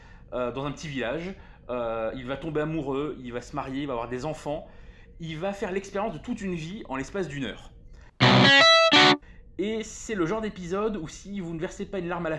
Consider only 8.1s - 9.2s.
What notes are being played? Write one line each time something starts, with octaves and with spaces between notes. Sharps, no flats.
C2 B2
C#4
E5
D4 F#4